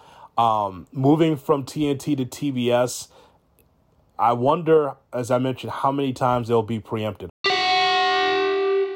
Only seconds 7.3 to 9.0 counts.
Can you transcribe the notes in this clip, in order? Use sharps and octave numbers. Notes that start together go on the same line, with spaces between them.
G4 F#5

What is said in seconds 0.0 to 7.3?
Um, moving from TNT to TBS, I wonder, as I mentioned, how many times they'll be preempted.